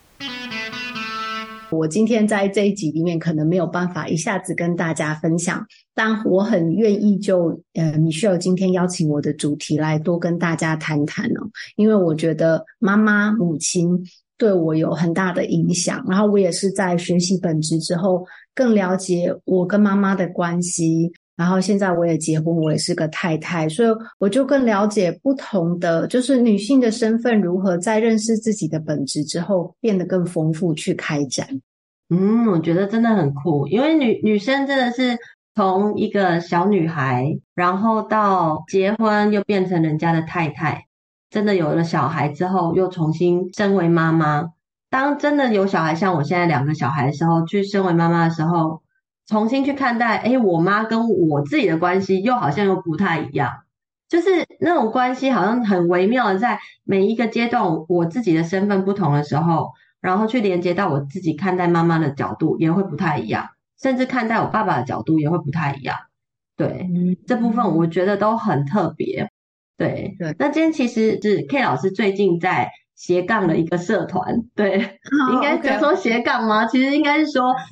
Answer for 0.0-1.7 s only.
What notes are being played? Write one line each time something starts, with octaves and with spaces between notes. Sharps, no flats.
C#4
B3
A3
B3
A3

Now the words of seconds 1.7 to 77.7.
我今天在这一集里面可能没有办法一下子跟大家分享，但我很愿意就呃，Michelle 今天邀请我的主题来多跟大家谈谈哦，因为我觉得妈妈母亲 对我有很大的影响，然后我也是在学习本质之后，更了解我跟妈妈的关系。然后现在我也结婚，我也是个太太，所以我就更了解不同的，就是女性的身份如何在认识自己的本质之后变得更丰富去开展。嗯，我觉得真的很酷，因为女女生真的是从一个小女孩，然后到结婚又变成人家的太太，真的有了小孩之后又重新身为妈妈。当真的有小孩，像我现在两个小孩的时候，去身为妈妈的时候。重新去看待，诶，我妈跟我自己的关系又好像又不太一样，就是那种关系好像很微妙的，在每一个阶段，我自己的身份不同的时候，然后去连接到我自己看待妈妈的角度也会不太一样，甚至看待我爸爸的角度也会不太一样。对，嗯，这部分我觉得都很特别。对，对。那今天其实是 K 老师最近在。斜杠的一个社团，对，oh, 应该就说斜杠吗.其实应该是说，